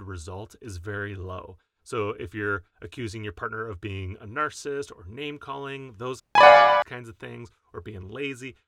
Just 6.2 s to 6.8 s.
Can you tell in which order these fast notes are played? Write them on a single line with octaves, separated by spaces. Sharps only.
G#5 B5 D5 F#5 F5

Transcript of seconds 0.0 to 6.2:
result is very low. So if you're accusing your partner of being a narcissist or name calling, those